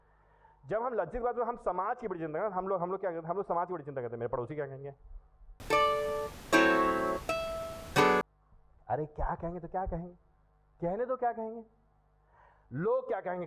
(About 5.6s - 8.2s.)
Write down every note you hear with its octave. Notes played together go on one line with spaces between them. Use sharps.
A4 D5
F#3 A3 C4 E4 C#5
E5
F#3 B3 D4 G#4 A4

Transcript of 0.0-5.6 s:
जब हम लज्जित बात हम समाज की बड़ी चिंता करते हम लोग हम लोग क्या करते हम लोग समाज की बड़ी चिंता करते हैं, मेरे पड़ोसी क्या कहेंगे?